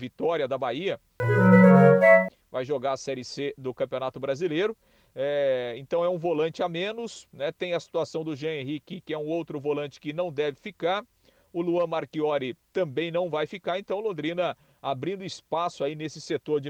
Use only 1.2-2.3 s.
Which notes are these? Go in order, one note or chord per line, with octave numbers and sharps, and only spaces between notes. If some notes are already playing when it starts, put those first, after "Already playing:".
Already playing: A#2 B4
G#4
F#3 A#4
B4
C#3 A#4 C#5
A#4 C#5
F#3
C#5 E5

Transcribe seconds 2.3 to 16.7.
vai jogar a Série C do Campeonato Brasileiro. É, então é um volante a menos, né? Tem a situação do Jean Henrique, que é um outro volante que não deve ficar. O Luan Marchiori também não vai ficar, então Londrina abrindo espaço aí nesse setor de